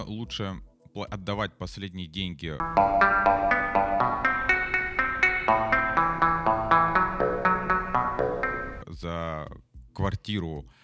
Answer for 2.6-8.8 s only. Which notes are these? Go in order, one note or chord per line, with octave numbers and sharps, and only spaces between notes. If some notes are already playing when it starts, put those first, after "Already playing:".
Already playing: E3
G2
G3
G2
B3
G2
B2
C4
F#4
F#4
C4
F#4
A2
C4
E3
E3
A2
E3
F#3
B1
F#3
F#3
B2
B1
C4